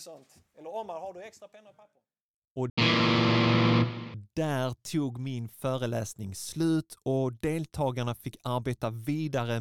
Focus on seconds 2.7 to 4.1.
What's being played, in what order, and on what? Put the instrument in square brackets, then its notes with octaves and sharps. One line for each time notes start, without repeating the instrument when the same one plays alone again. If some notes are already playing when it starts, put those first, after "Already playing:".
[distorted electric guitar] A#2 E3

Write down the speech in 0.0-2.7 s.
sånt. Eller Omar, har du extra penna och papper? Och